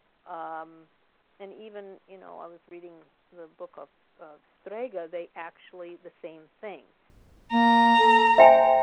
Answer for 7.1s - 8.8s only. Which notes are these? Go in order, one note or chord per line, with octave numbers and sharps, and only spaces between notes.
A#3 A#5
A4
C5 E5 G5 G#5